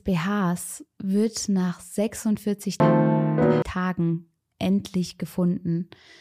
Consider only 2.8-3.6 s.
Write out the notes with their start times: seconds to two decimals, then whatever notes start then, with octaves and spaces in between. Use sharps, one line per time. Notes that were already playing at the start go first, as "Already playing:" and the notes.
Already playing: D#3 F3 A3 C4
3.38 A#2 F#3 B3